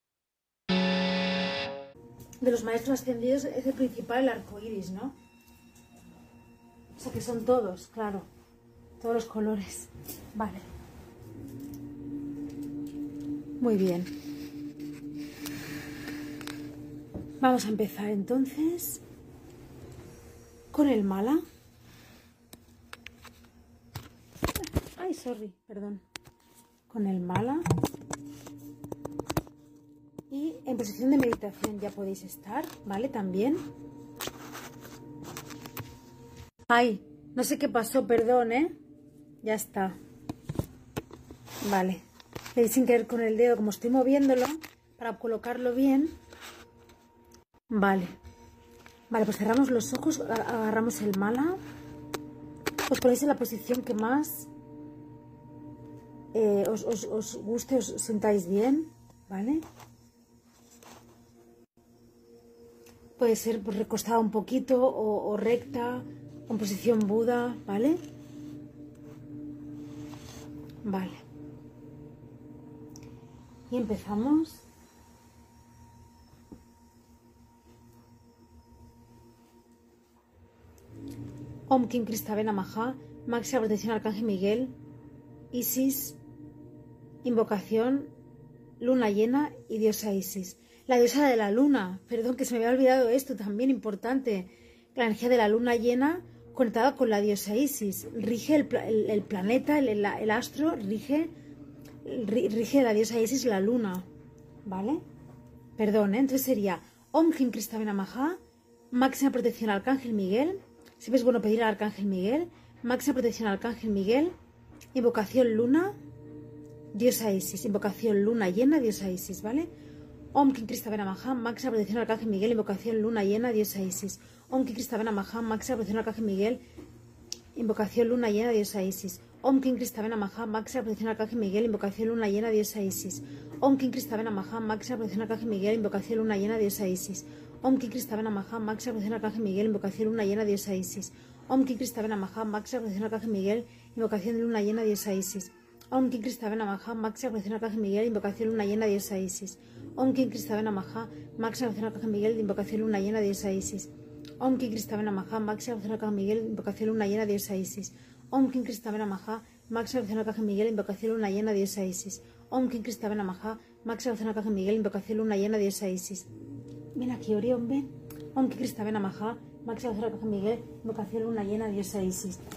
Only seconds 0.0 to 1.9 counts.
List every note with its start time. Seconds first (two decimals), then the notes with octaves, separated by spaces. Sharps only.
0.69 C#3 F#3 A3 B3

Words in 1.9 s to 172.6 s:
De los maestros ascendidos es el principal el arcoiris, ¿no? O sea que son todos, claro. Todos los colores. Vale. Muy bien. Vamos a empezar entonces con el mala. Ay, sorry, perdón. Con el mala. Y en posición de meditación ya podéis estar, ¿vale? También. Ay, no sé qué pasó, perdón, ¿eh? Ya está. Vale. Le sin querer con el dedo, como estoy moviéndolo, para colocarlo bien. Vale. Vale, pues cerramos los ojos, agarramos el mala. Os ponéis en la posición que más eh, os, os, guste, os sentáis bien, ¿vale? Puede ser pues, recostada un poquito o, recta, en posición Buda, ¿vale? Vale. Y empezamos. Om Kim Kristavena Maha, máxima protección Arcángel Miguel, Isis, invocación, luna llena y diosa Isis. La diosa de la luna, perdón que se me había olvidado esto, también importante. La energía de la luna llena conectada con la diosa Isis. Rige el, planeta, el, astro, rige, rige la diosa Isis la luna. ¿Vale? Perdón, ¿eh? entonces sería Om Kim Maha, máxima protección Arcángel Miguel. Siempre es bueno pedir al Arcángel Miguel. Máxima protección al Arcángel Miguel. Invocación luna, diosa Isis. Invocación luna llena, diosa Isis, ¿vale? Om Kim Kristavena Maha, máxima protección Arcángel Miguel. Invocación luna llena, diosa Isis. Om Kim Kristavena Maha, máxima protección Arcángel Miguel. Invocación luna llena, diosa Isis. Om Kim Kristavena Maha, máxima protección Arcángel Miguel. Invocación luna llena, diosa Isis. Om Kim Kristavena Maha, máxima protección Arcángel Miguel. Invocación luna llena, diosa Isis. Om Kim Kristavena Maha, máxima protección Arcángel Miguel. Invocación luna llena, diosa Isis. Om Kim Kristavena Maha, máxima protección Arcángel Miguel. Invocación luna llena, diosa Isis. Om Kim Kristavena Maha, máxima protección al Arcángel Miguel. Invocación luna llena, diosa Isis. Om Kim Kristavena Maha, máxima protección al Arcángel Miguel. Invocación luna llena, diosa Isis. Om Kim Kristavena Maha, máxima protección al Arcángel Miguel. Invocación luna llena, diosa Isis. Om Kim Kristavena Maha, máxima protección al Arcángel Miguel. Invocación luna llena, diosa Isis. Om Kim Kristavena Maha, máxima protección al Arcángel Miguel. Invocación luna llena, diosa Isis. Ven aquí, Orión, ven. Om Kim Kristavena Maha, máxima protección al Arcángel Miguel. Invocación luna llena, diosa Isis.